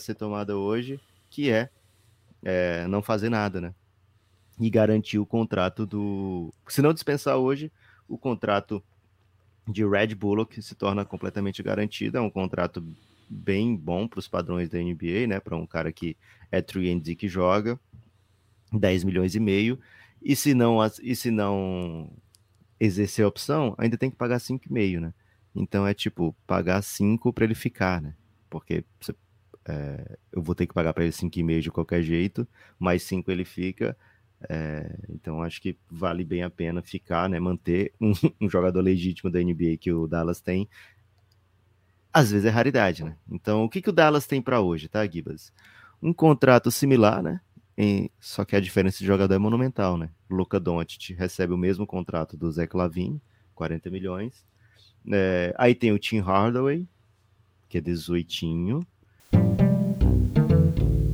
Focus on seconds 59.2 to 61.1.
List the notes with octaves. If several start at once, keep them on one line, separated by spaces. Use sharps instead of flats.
F#2 A2 F3 G3
C3 F3 G3 G#3
B1 G2
D3 D#3 A3
F2 D3 E3
A1 D2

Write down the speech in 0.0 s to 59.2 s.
ser tomada hoje, que é, é, não fazer nada, né? E garantir o contrato do. Se não dispensar hoje, o contrato de Red Bullock se torna completamente garantido. É um contrato bem bom para os padrões da NBA, né? Para um cara que é 3 que joga, 10 milhões e meio. E se não, e se não exercer a opção, ainda tem que pagar 5,5, né? Então é tipo, pagar 5 para ele ficar, né? Porque é, eu vou ter que pagar para ele 5,5 de qualquer jeito, mais 5 ele fica. É, então acho que vale bem a pena ficar, né, manter um, um, jogador legítimo da NBA que o Dallas tem. Às vezes é raridade, né? Então o que, que o Dallas tem para hoje, tá, Gibas? Um contrato similar, né? Em, só que a diferença de jogador é monumental, né? Luca Doncic recebe o mesmo contrato do Zach Lavin, 40 milhões. É, aí tem o Tim Hardaway, que é 18.